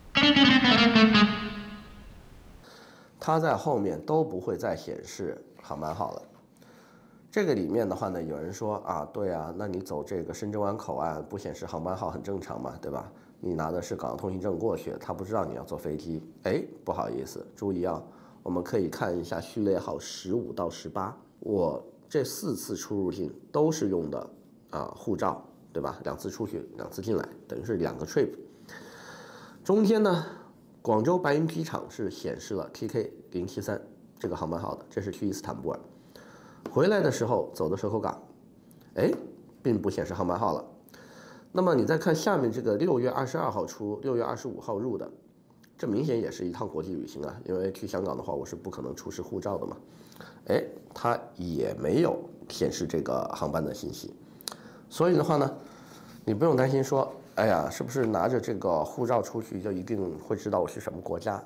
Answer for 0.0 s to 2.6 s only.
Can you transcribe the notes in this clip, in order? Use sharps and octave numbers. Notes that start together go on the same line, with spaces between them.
C#4
D4
C#4
B3
C4
B3
A3
A#3
A3
G#3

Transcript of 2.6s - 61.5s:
它在后面都不会再显示航班号了。这个里面的话呢，有人说啊，对啊，那你走这个深圳湾口岸不显示航班号很正常嘛，对吧？你拿的是港澳通行证过去，他不知道你要坐飞机。哎，不好意思，注意啊，我们可以看一下序列号十五到十八，我这四次出入境都是用的啊护照，对吧？两次出去，两次进来，等于是两个 trip。中间呢？广州白云机场是显示了 TK 零七三 这个航班号的，这是去伊斯坦布尔。回来的时候走的蛇口港，哎，并不显示航班号了。那么你再看下面这个六月二十二号出，六月二十五号入的，这明显也是一趟国际旅行啊，因为去香港的话，我是不可能出示护照的嘛。哎，它也没有显示这个航班的信息。所以的话呢，你不用担心说，哎呀，是不是拿着这个护照出去就一定会知道我是什么国家？